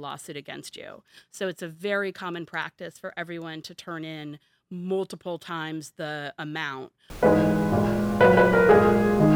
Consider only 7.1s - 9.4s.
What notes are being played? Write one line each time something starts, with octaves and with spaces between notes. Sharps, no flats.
G#2 E3 G#3 B4
A#2 G#3
A#2 F#3 B4
B4
A#4
A#2 G#3 G#4
D#3 G#3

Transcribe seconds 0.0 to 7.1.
lawsuit against you. So it's a very common practice for everyone to turn in multiple times the amount